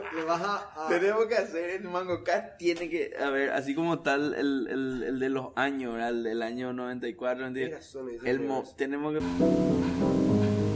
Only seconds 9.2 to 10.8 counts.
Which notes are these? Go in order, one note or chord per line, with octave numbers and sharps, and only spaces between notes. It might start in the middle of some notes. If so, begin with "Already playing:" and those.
Already playing: F2
D3 F#3 B3 E4
F2
C3 D#3 G3 C4
G#2
D#3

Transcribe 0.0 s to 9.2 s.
le vas a. a- Tenemos que hacer el Mango Cat tiene que... A ver, así como tal el, el, el de los años, ¿verdad? El del año 94, ¿entiendes? Mira, Sony, dice El mo- tenemos que